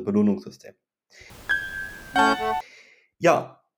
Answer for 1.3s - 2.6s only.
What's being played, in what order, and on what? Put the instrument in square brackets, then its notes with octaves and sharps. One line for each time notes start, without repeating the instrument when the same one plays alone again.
[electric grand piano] G6 G#6
[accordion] A2 C#4 G6 [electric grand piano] F#5 A5
[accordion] A3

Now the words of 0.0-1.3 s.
Belohnungssystem.